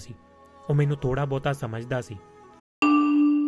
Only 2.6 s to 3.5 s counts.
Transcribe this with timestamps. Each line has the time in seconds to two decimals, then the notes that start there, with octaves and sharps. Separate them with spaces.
2.82 D4